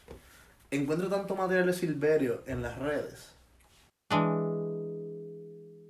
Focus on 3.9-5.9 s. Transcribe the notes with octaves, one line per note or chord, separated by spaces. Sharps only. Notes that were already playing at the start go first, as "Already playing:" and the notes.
E3 G#3 D4